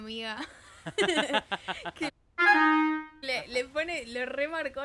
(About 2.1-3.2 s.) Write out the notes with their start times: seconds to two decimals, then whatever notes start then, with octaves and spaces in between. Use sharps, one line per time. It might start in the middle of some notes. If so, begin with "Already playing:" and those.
2.39 F4
2.47 G#5
2.54 D#4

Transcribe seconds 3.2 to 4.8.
le, le pone, le remarcó